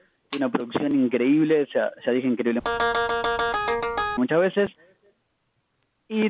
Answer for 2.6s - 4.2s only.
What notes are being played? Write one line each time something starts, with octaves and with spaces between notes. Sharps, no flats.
A#3
A#3
A#3
A#3
A#3
A#3
G#4
A#3
A#3
G#4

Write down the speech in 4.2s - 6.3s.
muchas veces. Y